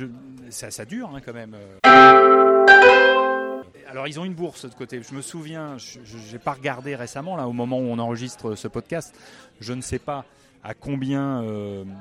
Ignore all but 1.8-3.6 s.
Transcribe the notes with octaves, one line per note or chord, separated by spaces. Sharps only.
A3 C4 G4 G5
G5
B4
C5